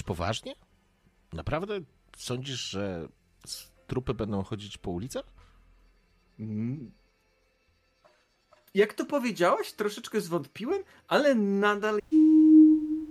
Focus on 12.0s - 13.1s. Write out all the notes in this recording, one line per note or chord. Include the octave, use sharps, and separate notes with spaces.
D#4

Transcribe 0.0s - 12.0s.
poważnie? Naprawdę sądzisz, że trupy będą chodzić po ulicach? Mm. Jak to powiedziałaś, troszeczkę zwątpiłem, ale nadal